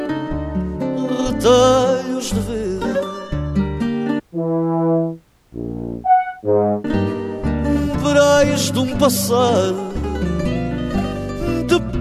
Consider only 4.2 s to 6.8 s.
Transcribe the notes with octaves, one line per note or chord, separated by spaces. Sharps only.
E3
A#1
F#5
G#2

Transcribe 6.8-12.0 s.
praias de um passado, de